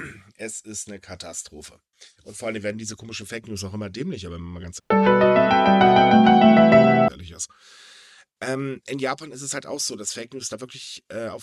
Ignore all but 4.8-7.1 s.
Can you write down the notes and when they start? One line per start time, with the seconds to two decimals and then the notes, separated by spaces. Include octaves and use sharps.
4.90 G3 A4
5.06 B2 B4
5.21 F#4 D#5
5.36 C4 E5
5.51 C4 G5
5.66 G3 G5
5.81 B2 F#5
5.96 C4 G5
6.11 A3 G5
6.26 E3 F#5
6.41 A3 E5
6.56 E3 E5
6.71 C3 E5
6.87 E3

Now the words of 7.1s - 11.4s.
ehrlich ist. Ähm, in Japan ist es halt auch so, dass Fake News da wirklich äh, auf